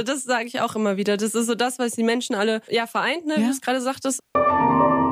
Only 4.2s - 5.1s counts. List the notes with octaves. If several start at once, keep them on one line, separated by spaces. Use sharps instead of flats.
F2 D5 D6
A5
C3 D#3 A#3 A#5
C6
F2 D5 D6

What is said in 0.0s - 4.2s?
das sage ich auch immer wieder. Das ist so das, was die Menschen alle ja vereint, ne? Ja. Wie du es gerade sagtest.